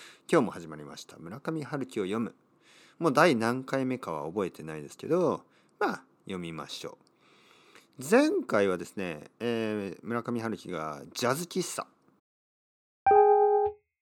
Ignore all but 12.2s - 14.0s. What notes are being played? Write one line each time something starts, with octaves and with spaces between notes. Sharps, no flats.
G#4 G5 G#5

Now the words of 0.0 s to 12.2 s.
今日も始まりました。村上春樹を読む。もう第何回目かは覚えてないですけどまあ読みましょう。前回はですね、えー村上春樹がジャズ喫茶